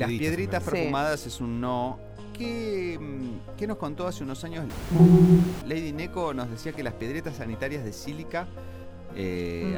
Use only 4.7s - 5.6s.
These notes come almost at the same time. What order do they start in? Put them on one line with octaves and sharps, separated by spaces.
F3 E3 F#4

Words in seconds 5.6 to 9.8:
Lady Neko nos decía que las piedritas sanitarias de sílica eh, Mm.